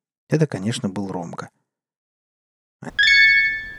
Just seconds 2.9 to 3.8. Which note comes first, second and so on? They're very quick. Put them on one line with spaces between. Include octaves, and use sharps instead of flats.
G#6 A6 C#7